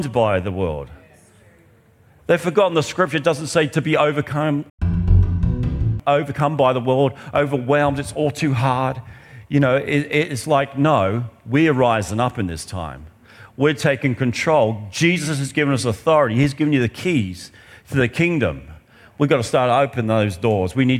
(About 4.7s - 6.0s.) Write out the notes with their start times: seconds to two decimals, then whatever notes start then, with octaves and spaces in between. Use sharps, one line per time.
4.81 F2
4.94 F#2
5.08 F#1
5.23 F2
5.43 B2
5.63 C#2
5.80 A2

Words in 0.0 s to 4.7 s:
by the world. They've forgotten the scripture doesn't say to be overcome,